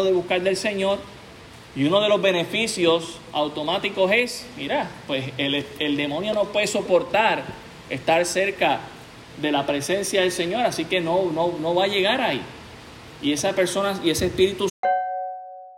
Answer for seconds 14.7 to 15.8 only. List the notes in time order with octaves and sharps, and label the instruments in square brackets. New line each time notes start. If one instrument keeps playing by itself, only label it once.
[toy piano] C#5 F#5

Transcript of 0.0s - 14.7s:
de buscar del Señor. Y uno de los beneficios automáticos es, mira, pues el, el demonio no puede soportar estar cerca de la presencia del Señor, así que no, no, no va a llegar ahí. Y esa persona y ese espíritu